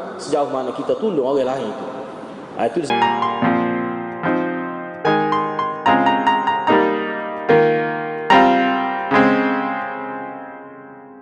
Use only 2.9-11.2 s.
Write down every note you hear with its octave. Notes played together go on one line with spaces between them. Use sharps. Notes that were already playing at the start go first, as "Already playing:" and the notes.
Already playing: A#2 G3 A#3 G#5
A#5
C6
A#2 F3 C4
F3 C4 D#4
D#3 G#3 D#4 G#5
C6
C6
C#3 G#3 C4 F4 A#5
A#5
A#5
A#5
G3 A#3 D#4 A#5
D#3 A#3 F4
G3 C4 F4 A#5
C#3 G#3 C4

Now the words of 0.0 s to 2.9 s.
sejauh mana kita tolong orang lain itu. Ha, itu dari